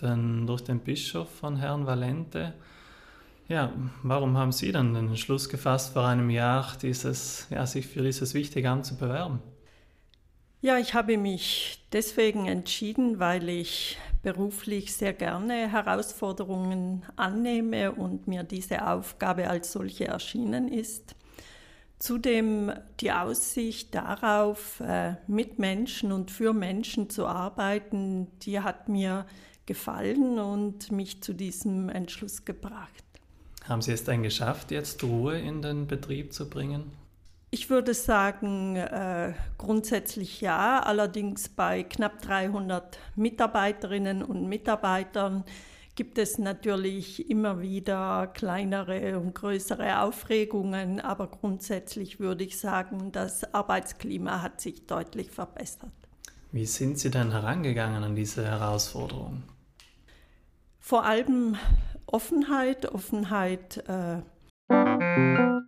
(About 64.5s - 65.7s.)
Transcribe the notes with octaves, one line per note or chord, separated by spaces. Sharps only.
G3 B3 D4
A2
F3
C3
B3 F6